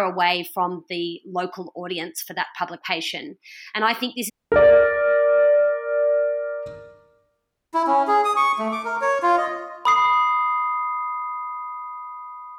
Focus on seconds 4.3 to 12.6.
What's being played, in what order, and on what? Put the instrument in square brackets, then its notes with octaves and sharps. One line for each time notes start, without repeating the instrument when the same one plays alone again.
[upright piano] A#4 D5
[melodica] E4
C#4
G#4
D#6
C#6
A3
D6
A#4
C#5
F4
D#5
[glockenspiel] B5 D#6 C7